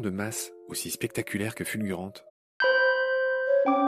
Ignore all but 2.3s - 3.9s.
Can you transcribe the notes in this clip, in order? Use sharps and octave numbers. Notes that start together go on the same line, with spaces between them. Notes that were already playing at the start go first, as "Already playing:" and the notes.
C5 B5 G6
C#5
C#4 G5 D6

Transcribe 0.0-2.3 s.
de masse aussi spectaculaire que fulgurante